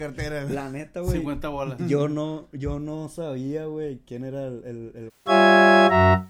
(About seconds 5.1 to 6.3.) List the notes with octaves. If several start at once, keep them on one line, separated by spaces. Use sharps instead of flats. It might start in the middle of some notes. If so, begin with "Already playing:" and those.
G3 F4 C#5 E5 G#5 G#6
F#2 F#4 E5 A#5